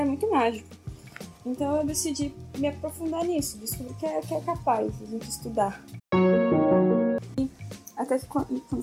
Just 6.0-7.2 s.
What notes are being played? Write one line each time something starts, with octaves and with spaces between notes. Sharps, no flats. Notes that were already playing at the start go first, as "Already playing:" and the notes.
F#3 C#5
A#3
D#3
F#3
A#3